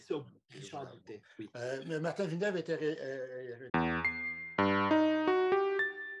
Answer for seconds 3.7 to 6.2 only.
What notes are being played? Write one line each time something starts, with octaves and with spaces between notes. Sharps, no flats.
E2
C7
G2
D#4
F#4
G4
A6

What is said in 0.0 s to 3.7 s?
ça, Richard Boutet. Oui. Euh, Martin Villeneuve était euh,